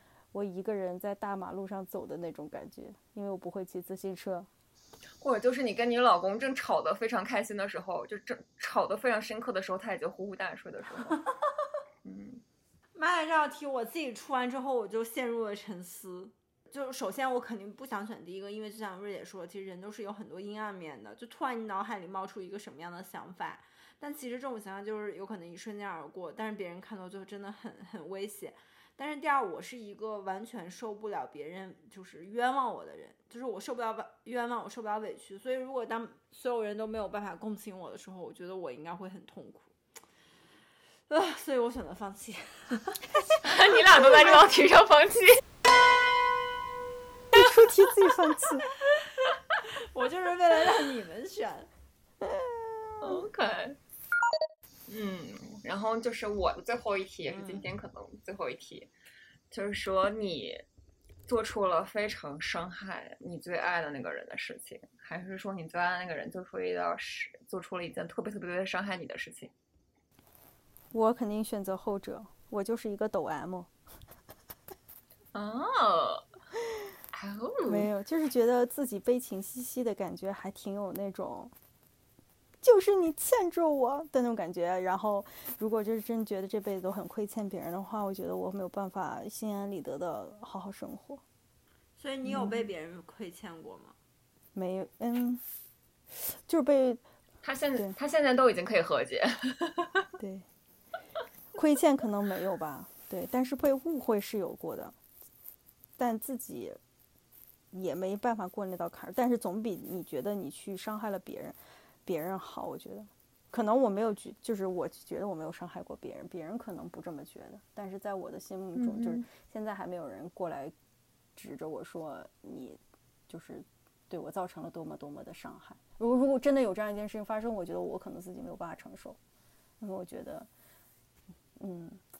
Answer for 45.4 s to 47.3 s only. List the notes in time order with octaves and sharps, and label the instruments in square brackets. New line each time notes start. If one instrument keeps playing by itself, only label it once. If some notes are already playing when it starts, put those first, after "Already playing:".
[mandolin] B4 C6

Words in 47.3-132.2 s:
出题自己放弃。我就是为了让你们选。OK。嗯，然后就是我的最后一题，也是今天可能最后一题。就是说，你做出了非常伤害你最爱的那个人的事情，还是说你最爱的那个人做出一道事，做出了一件特别特别特别伤害你的事情？我肯定选择后者，我就是一个抖 M。哦，没有，就是觉得自己悲情兮兮的感觉，还挺有那种。就是你欠着我的那种感觉，然后如果就是真觉得这辈子都很亏欠别人的话，我觉得我没有办法心安理得的好好生活。所以你有被别人亏欠过吗？没有，嗯，就是被他现在他现在都已经可以和解。对，亏欠可能没有吧，对，但是被误会是有过的，但自己也没办法过那道坎儿，但是总比你觉得你去伤害了别人。别人好，我觉得，可能我没有觉，就是我觉得我没有伤害过别人，别人可能不这么觉得，但是在我的心目中，就是现在还没有人过来指着我说你就是对我造成了多么多么的伤害。如果如果真的有这样一件事情发生，我觉得我可能自己没有办法承受，因为我觉得，嗯，